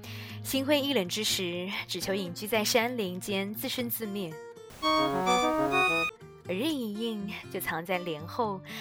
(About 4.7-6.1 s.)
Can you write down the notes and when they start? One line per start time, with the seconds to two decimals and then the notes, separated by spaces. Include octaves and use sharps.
4.83 D#4 C#6
4.97 C#3
5.13 F#3
5.27 B3 D6
5.42 D#4
5.58 C#3
5.72 F#4 D#6
5.88 E3